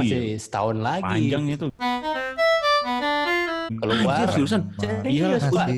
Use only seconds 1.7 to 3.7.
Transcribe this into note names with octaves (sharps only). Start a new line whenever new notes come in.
B3
D#4
C4
E5
D5
B3
D4
F4
E4